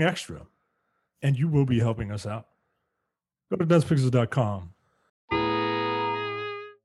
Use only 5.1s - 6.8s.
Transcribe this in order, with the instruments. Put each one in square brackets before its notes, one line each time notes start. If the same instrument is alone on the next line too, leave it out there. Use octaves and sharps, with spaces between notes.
[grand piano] A2 [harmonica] B3 A#5 [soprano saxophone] G#4